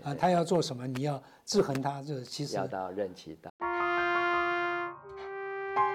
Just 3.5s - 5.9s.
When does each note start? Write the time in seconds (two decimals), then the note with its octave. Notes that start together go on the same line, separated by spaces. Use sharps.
3.61 F4 A#5 C#6
3.80 C6 D#6
3.97 D#6 G6
4.15 C#6 F6
4.33 C6 D#6
5.05 G4
5.76 G#5 C6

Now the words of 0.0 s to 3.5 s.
啊他要做什么，你要制衡他，这其实要到任期到。